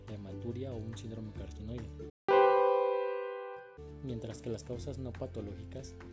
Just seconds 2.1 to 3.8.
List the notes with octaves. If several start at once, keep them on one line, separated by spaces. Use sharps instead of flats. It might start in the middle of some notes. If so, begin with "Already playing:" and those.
G4 B4 C5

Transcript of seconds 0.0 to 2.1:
la hematuria o un síndrome carcinoide,